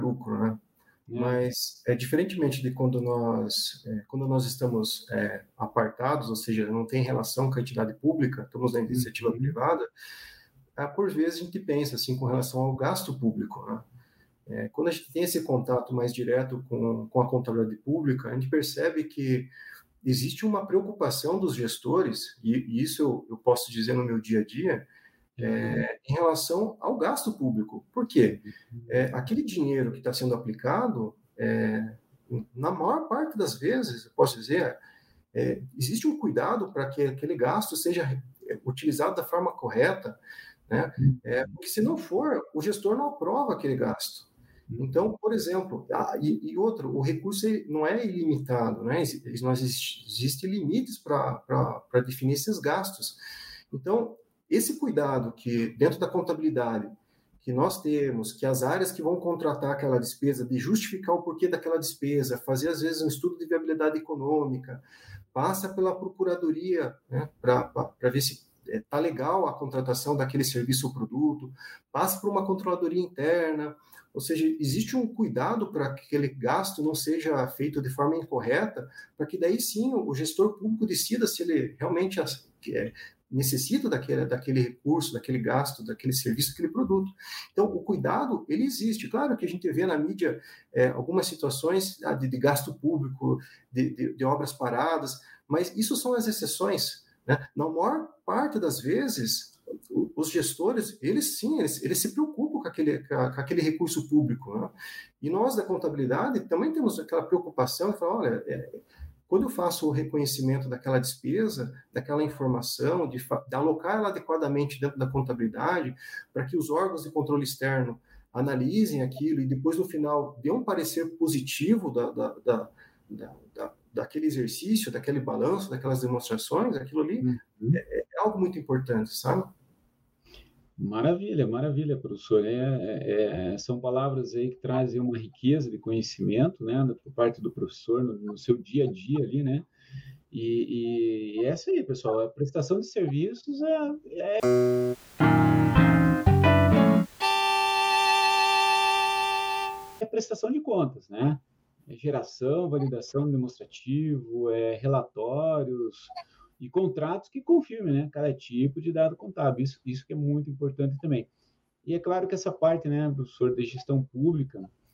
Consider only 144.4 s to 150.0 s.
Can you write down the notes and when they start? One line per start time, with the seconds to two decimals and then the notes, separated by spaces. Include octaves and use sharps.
144.43 B2
145.20 F#2 A#2 D#3 F4
145.75 D2 E3 C4 C#4 D#4 F4
146.26 F#2 C#3 G4
146.44 D4 E4 B4 E5
146.72 A2 D3 F3 G#3 A3 C#4
147.21 G4 A5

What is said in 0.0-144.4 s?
lucro, né? Né? Mas, é, diferentemente de quando nós, é, quando nós estamos é, apartados, ou seja, não tem relação com a entidade pública, estamos na iniciativa uhum. privada, é, por vezes a gente pensa assim com relação ao gasto público. Né? é, quando a gente tem esse contato mais direto com, com a contabilidade pública, a gente percebe que existe uma preocupação dos gestores, e, e isso eu, eu, posso dizer no meu dia a dia, é, em relação ao gasto público. Por quê? É, aquele dinheiro que está sendo aplicado, é, na maior parte das vezes, eu posso dizer, é, existe um cuidado para que aquele gasto seja utilizado da forma correta, né? É, porque se não for, o gestor não aprova aquele gasto. Então, por exemplo, ah, e, e, outro, o recurso não é ilimitado, né? Nós existem limites para definir esses gastos. Então, esse cuidado que dentro da contabilidade que nós temos, que as áreas que vão contratar aquela despesa, de justificar o porquê daquela despesa, fazer às vezes um estudo de viabilidade econômica, passa pela procuradoria, né, para ver se está legal a contratação daquele serviço ou produto, passa por uma controladoria interna, ou seja, existe um cuidado para que aquele gasto não seja feito de forma incorreta, para que daí sim o gestor público decida se ele realmente é, necessita daquele, daquele recurso, daquele gasto, daquele serviço, daquele produto. Então, o cuidado, ele existe. Claro que a gente vê na mídia é, algumas situações ah, de, de gasto público, de, de, de obras paradas, mas isso são as exceções. Né? Na maior parte das vezes, os gestores, eles sim, eles, eles se preocupam com aquele, com aquele recurso público. Né? E nós, da contabilidade, também temos aquela preocupação de falar, olha, é, quando eu faço o reconhecimento daquela despesa, daquela informação, de, de alocar ela adequadamente dentro da contabilidade, para que os órgãos de controle externo analisem aquilo e depois, no final, dê um parecer positivo da, da, da, da daquele exercício, daquele balanço, daquelas demonstrações, aquilo ali uhum. é, é, algo muito importante, sabe? Maravilha, maravilha, professor. É, é, é, são palavras aí que trazem uma riqueza de conhecimento, né, por parte do professor no, no seu dia a dia ali, né? E, e, e é aí, pessoal. A prestação de serviços é,